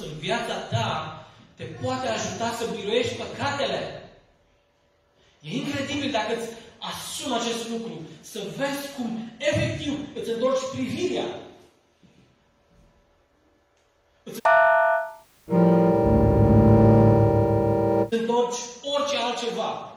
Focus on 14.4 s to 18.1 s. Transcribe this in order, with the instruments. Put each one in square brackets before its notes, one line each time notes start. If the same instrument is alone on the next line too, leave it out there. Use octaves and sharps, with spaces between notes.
[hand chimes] E5 F5 A5 A#5 D6 F#6
[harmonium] A2 G3 A#4 [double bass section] F3
[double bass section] A1 D2 G#2